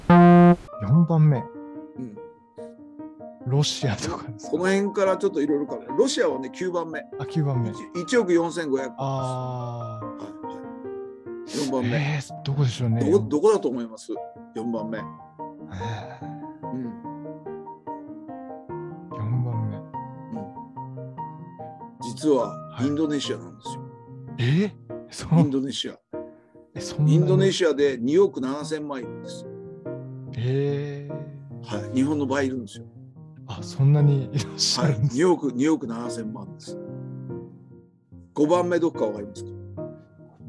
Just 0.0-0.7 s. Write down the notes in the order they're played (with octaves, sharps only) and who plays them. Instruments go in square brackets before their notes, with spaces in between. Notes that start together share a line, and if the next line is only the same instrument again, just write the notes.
[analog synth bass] F3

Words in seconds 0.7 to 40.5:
4番目。うん、ロシアとかこの辺からちょっといろいろかなロシアはね9番目。あ、9番目。1億4500あはいはい、4あ。番目、えー、どこでしょうね。どこどこだと思います ?4 番目。え うんー4番目。実ははいインドネシアなんですよ。えー、そうインドネシア。インドネシシアで2億7千万いるんです。ア。えー、はい、日本の倍いるんですよ。あ、そんなにいらっしゃはい、るんです2億、2億7千万です。5番目どっかわかりますか？5番目。